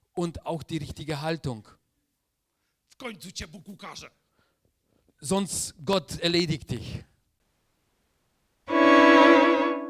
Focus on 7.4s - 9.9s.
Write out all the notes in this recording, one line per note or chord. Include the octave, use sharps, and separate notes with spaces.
C#4 D4 E4 B4 C#5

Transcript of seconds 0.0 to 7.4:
Und auch die richtige Haltung. W końcu cię Bóg ukaże. Sonst Gott erledigt dich.